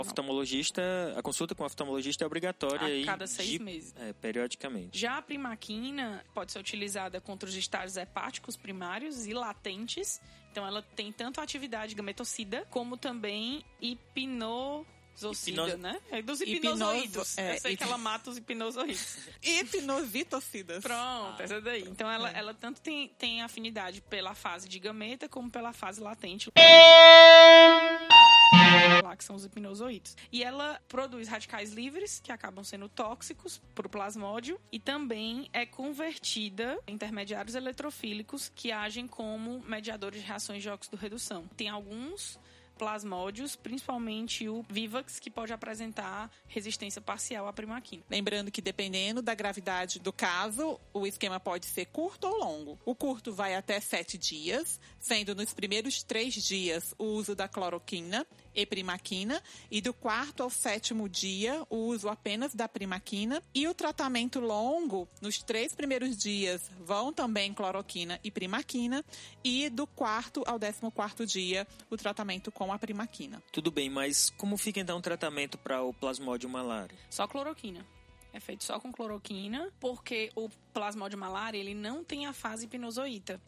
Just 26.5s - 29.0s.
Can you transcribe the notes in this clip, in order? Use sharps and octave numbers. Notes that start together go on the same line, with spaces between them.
E4
A#5
F3